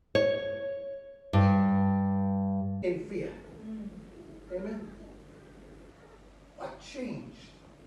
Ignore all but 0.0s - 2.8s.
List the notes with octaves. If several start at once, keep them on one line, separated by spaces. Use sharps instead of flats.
C#5
G2